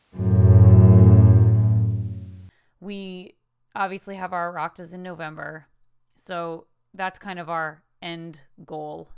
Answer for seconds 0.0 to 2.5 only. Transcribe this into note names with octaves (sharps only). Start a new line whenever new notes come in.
F#2 A2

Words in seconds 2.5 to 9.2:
we obviously have our Oireachtas in November. So, that's kind of our end goal.